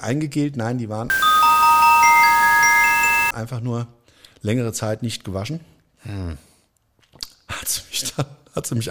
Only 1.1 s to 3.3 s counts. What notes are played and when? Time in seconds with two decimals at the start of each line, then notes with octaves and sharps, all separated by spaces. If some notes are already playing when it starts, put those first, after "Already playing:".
Already playing: G6
1.22 D#6
1.43 A#5
1.63 A#5
1.82 A#5
2.03 C7
2.23 G#6
2.43 G#6
2.63 C7
2.84 E7
3.03 E7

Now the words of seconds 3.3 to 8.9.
einfach nur längere Zeit nicht gewaschen. Hat sie mich dann, hat sie mich